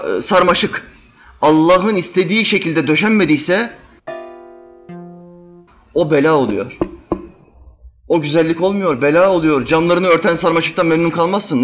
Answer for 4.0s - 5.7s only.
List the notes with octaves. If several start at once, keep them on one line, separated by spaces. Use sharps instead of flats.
B3 F4 G4 D#5 E5 D6
F3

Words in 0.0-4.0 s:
sarmaşık Allah'ın istediği şekilde döşenmediyse